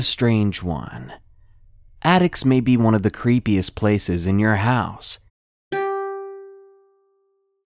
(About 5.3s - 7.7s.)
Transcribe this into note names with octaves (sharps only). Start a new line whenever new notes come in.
G4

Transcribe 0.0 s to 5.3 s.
a strange one. Attics may be one of the creepiest places in your house,